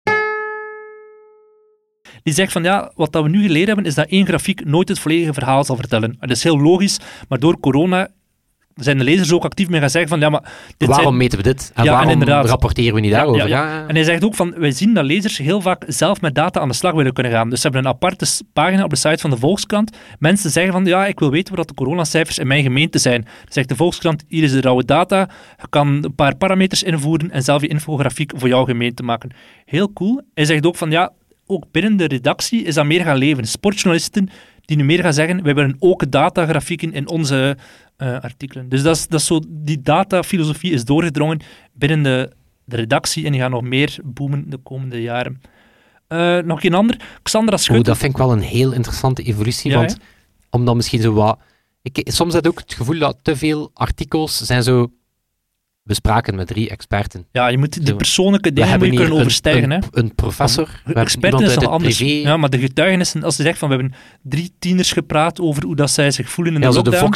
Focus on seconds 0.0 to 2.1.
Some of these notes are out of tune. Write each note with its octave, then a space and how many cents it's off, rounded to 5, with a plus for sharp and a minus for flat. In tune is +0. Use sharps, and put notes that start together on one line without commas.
A4 -45